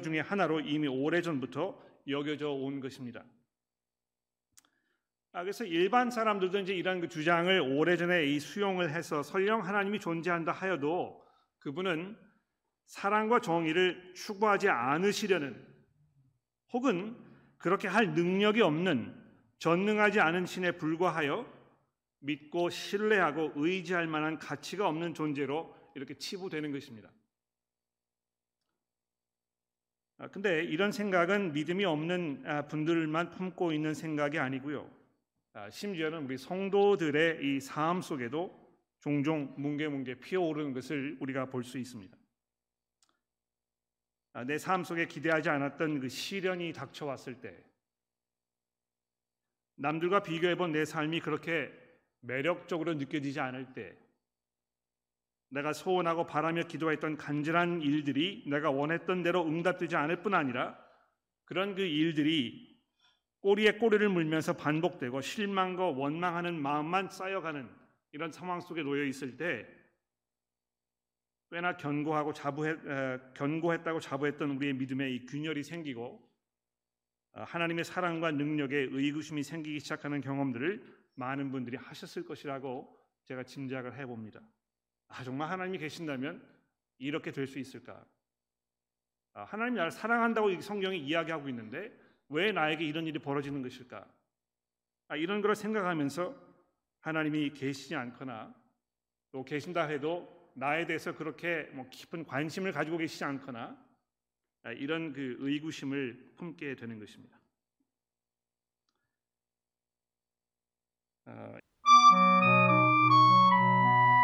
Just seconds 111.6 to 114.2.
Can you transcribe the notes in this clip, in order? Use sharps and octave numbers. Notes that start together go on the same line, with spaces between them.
B3 D6
F#3 D6
B2 D#6
D#4 D6
B2
C#6
F#3
B2 B5
B3
B3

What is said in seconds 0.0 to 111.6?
중의 하나로 이미 오래전부터 여겨져 온 것입니다. 아, 그래서 일반 사람들도 이제 이런 그 주장을 오래전에 이 수용을 해서 설령 하나님이 존재한다 하여도 그분은 사랑과 정의를 추구하지 않으시려는 혹은 그렇게 할 능력이 없는 전능하지 않은 신에 불과하여 믿고 신뢰하고 의지할 만한 가치가 없는 존재로 이렇게 치부되는 것입니다. 아, 근데 이런 생각은 믿음이 없는 아, 분들만 품고 있는 생각이 아니고요. 아, 심지어는 우리 성도들의 이삶 속에도 종종 뭉게뭉게 피어오르는 것을 우리가 볼수 있습니다. 아, 내삶 속에 기대하지 않았던 그 시련이 닥쳐왔을 때, 남들과 비교해 본내 삶이 그렇게 매력적으로 느껴지지 않을 때, 내가 소원하고 바라며 기도했던 간절한 일들이 내가 원했던 대로 응답되지 않을 뿐 아니라 그런 그 일들이 꼬리에 꼬리를 물면서 반복되고 실망과 원망하는 마음만 쌓여가는 이런 상황 속에 놓여 있을 때 꽤나 견고하고 자부해, 견고했다고 자부했던 우리의 믿음에 이 균열이 생기고 어, 하나님의 사랑과 능력에 의구심이 생기기 시작하는 경험들을 많은 분들이 하셨을 것이라고 제가 짐작을 해봅니다. 아, 정말 하나님이 계신다면 이렇게 될수 있을까? 아, 하나님 나를 사랑한다고 성경이 이야기하고 있는데 왜 나에게 이런 일이 벌어지는 것일까? 아, 이런 걸 생각하면서 하나님이 계시지 않거나 또 계신다 해도 나에 대해서 그렇게 뭐 깊은 관심을 가지고 계시지 않거나 아, 이런 그 의구심을 품게 되는 것입니다. 아,